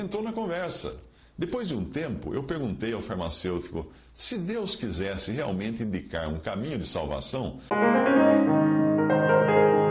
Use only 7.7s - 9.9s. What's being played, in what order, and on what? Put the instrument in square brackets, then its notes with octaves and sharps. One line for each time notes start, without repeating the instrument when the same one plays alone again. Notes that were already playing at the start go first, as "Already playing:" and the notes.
[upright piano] G#3
A#3
C4
C#4
G#2 D#4
D#3
G#2
A#4
D#3 C5
A#4
C5
G#2
G#4
A#4
D#3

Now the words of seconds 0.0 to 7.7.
entrou na conversa. Depois de um tempo, eu perguntei ao farmacêutico se Deus quisesse realmente indicar um caminho de salvação,